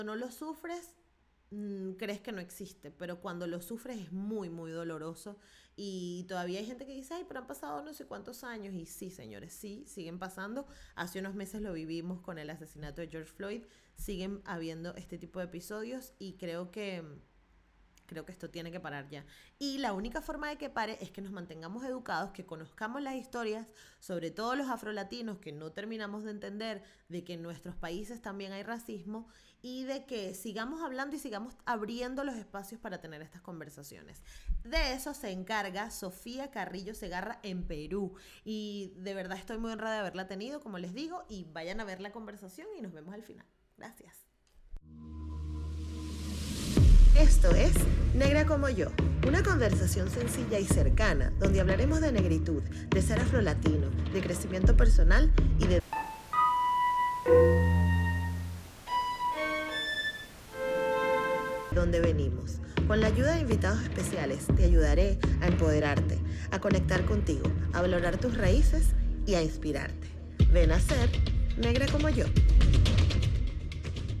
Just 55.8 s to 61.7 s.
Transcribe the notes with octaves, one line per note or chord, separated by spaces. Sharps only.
A5
B5 D#6
F2 F4 B4 A#5
B5
D#4 C#6
A6
A4 C5